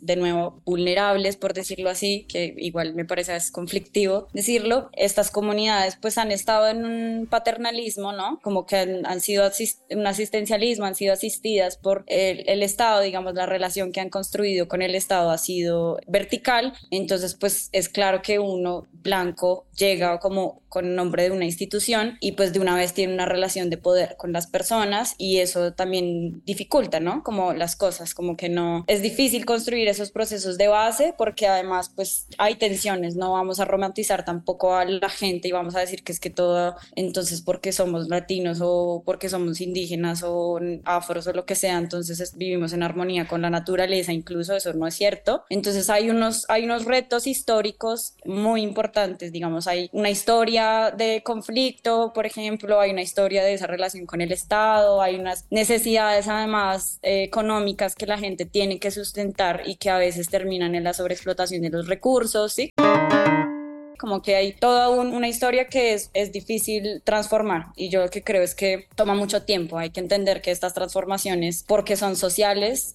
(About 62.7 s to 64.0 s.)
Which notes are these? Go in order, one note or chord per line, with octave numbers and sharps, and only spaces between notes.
G#3 D4
D#3
G#3 D4
D#3